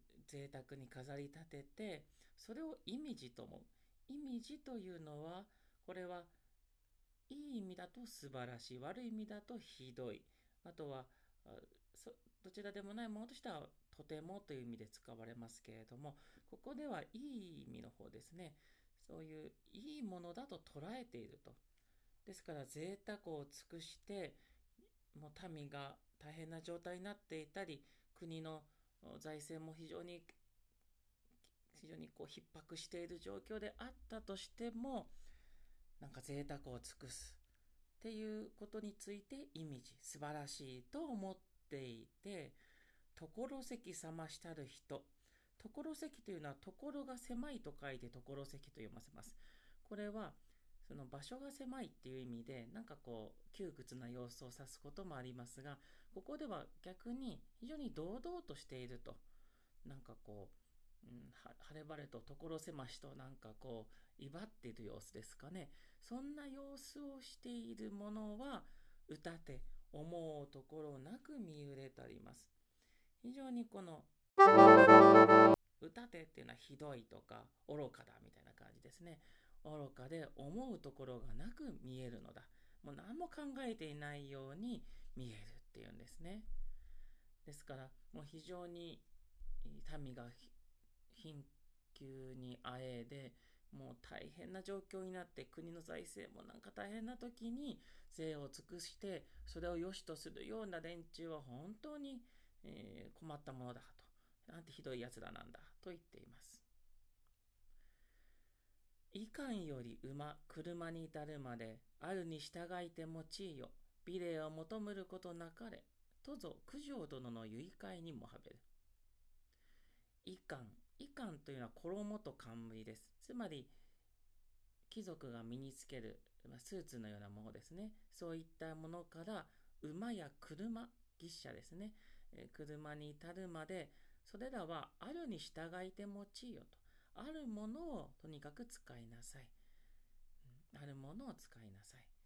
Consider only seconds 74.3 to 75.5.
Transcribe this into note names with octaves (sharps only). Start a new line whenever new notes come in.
G4
A2 G3 A4
G4
A4
C5
A2 G3 A4
G4
A4
A2 G3 A4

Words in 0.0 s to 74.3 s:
贅沢に飾り立てて、それをイメージと思う。イメージというのは、これはいい意味だと素晴らしい、悪い意味だとひどい。あとは、どちらでもないものとしてはとてもという意味で使われますけれども、ここではいい意味の方ですね。そういういいものだと捉えていると。ですから贅沢を尽くして、もう民が大変な状態になっていたり、国の財政も非常に、非常にこう逼迫している状況であったとしても、なんか贅沢を尽くすっていうことについてイメージ、素晴らしいと思っていて、所席冷ましたる人。所席というのは、所が狭いと書いて所席と読ませます。これは、その場所が狭いっていう意味で、なんかこう、窮屈な様子を指すこともありますが、ここでは逆に非常に堂々としていると。なんかこう、うん、晴れ晴れと所狭しとなんかこう、威張っている様子ですかね。そんな様子をしているものは、歌て、思うところなく見揺れてあります。非常にこの、